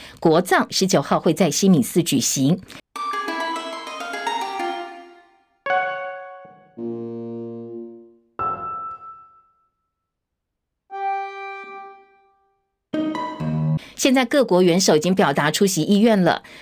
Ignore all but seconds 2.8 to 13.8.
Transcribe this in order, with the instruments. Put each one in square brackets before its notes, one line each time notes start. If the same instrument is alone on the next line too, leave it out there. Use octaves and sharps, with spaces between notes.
[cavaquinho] D6
G#4
E4
B5
E5
C6
D#5
F5
G#4
A#5
G4
F4
[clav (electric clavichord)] C#5 F#5
[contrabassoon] A#2
[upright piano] E6
[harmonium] G4 G5
[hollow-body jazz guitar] D#4
B5
D#2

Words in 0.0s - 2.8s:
国葬十九号会在西敏寺举行。